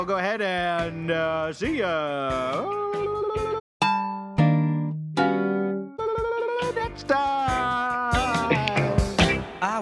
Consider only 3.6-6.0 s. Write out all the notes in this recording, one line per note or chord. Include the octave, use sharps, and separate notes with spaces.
G3 A5
D#3 A#3 D4
G3 B3 C#4 F#4 F5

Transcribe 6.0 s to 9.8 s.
next time. I